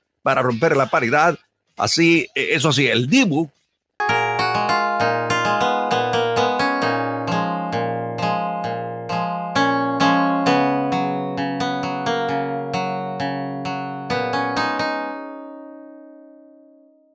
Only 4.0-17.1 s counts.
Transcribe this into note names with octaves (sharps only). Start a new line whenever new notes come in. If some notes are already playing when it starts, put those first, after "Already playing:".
Already playing: F#4 G#4
A#2 A#4
F#4
G#3
F4
A#2 D#4
F4
G#3
B3
A#2 B3
A#3
G#3 B3
C#4
A#2 D#4
F3 G#3
A#2
F3 G#3
A#2
F3 G#3
A#2 C#4
F3 G#3 C#4
C#3 B3
F#3
C#3
B3
F#3
A#3
C#3
F#3
C#3
F#3
A#2 B3
C#4
G#3 D#4
D#4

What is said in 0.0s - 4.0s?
para romper la paridad. Así, eh, eso sí, el Dibu